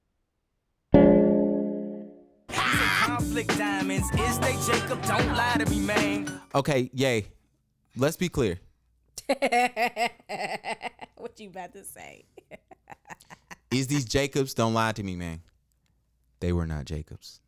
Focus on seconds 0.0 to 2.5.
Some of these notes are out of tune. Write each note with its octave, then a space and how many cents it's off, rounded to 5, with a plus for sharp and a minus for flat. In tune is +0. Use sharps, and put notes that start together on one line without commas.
F3 +20 G#3 +0 D4 -45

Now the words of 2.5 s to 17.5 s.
These ain't conflict diamonds. Is they Jacob? Don't lie to me, man. Okay, yay. Let's be clear. What you about to say? Is these Jacobs? Don't lie to me, man. They were not Jacobs.